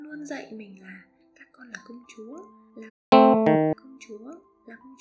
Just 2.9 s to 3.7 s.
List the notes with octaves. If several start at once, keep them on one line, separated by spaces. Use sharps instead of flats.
A3 C4
D#3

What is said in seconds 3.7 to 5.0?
công chúa, là công